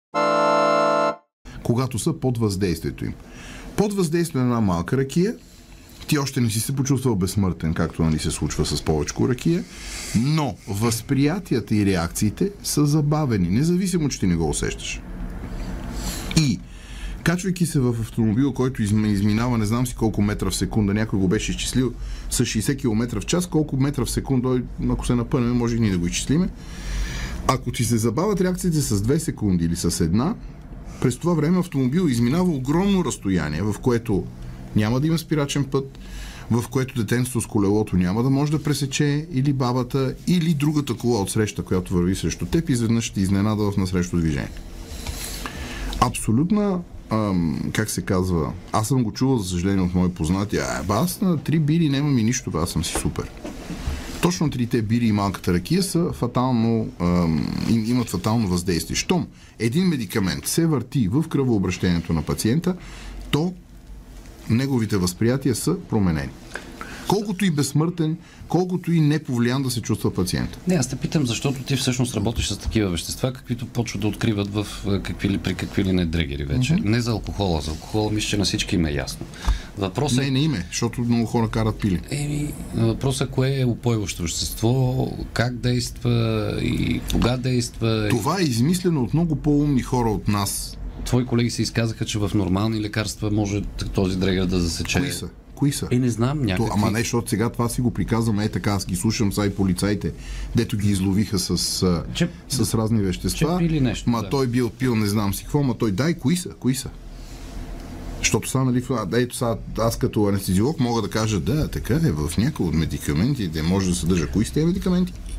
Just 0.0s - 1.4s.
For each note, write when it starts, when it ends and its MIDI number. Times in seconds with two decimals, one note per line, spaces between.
0.15 1.09 52
0.15 1.09 57
0.15 1.09 62
0.15 1.09 77
0.15 1.09 84
0.15 1.09 88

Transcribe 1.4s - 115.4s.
когато са под въздействието им. Под въздействие на една малка ракия, ти още не си се почувствал безсмъртен, както нали се случва с повечко ракия, но възприятията и реакциите са забавени, независимо, че ти не го усещаш. И качвайки се в автомобил, който изм- изминава не знам си колко метра в секунда, някой го беше изчислил с 60 км в час, колко метра в секунда, ако се напънем, може и ние да го изчислиме. Ако ти се забавят реакциите с 2 секунди или с една, през това време автомобил изминава огромно разстояние, в което няма да има спирачен път, в което детенство с колелото няма да може да пресече или бабата, или другата кола от среща, която върви срещу теб, изведнъж ще изненада в насрещу движение абсолютна, ам, как се казва, аз съм го чувал, за съжаление, от мои познати, а, ба, аз на три бири нямам и нищо, аз съм си супер. Точно трите бири и малката ракия са фатално, ам, им, имат фатално въздействие. Щом един медикамент се върти в кръвообращението на пациента, то неговите възприятия са променени. Колкото и безсмъртен, колкото и неповлиян да се чувства пациент. Не, аз те питам, защото ти всъщност работиш с такива вещества, каквито почват да откриват в какви ли, при какви ли не дрегери вече. Не за алкохола. За алкохола мисля, че на всички им е ясно. Въпросът Не, е, не име, защото много хора карат пили. Еми, въпросът е кое е упойващо вещество, как действа и кога действа. Това е измислено от много по-умни хора от нас. Твои колеги се изказаха, че в нормални лекарства може този дрегер да засече. Кои са? Кои са? Е, не знам, То, някакви. ама не, защото сега това си го приказваме, е така, аз ги слушам са и полицаите, дето ги изловиха с, а, Че- с разни вещества. че пили нещо, Ма да. той бил пил не знам си какво, ма той дай, кои са? Кои са? Защото са, нали, ето сега, аз като анестезиолог мога да кажа, да, така е, в някои от медикаментите може да съдържа. Кои са тези медикаменти?